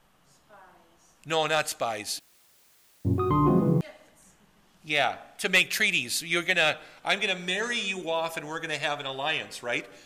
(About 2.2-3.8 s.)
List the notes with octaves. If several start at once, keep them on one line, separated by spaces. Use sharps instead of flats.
F#2 A#2
F#4 D#6
B1 D3 D4 C6
F3 F#3 G#3 C4 F4 F#4
C#3 E3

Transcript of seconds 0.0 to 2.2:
Spies. No, not spies.